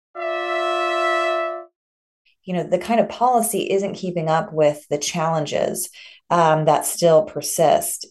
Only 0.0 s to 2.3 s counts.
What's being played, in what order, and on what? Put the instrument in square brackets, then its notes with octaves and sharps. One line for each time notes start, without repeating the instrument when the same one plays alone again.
[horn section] F4 D5 E5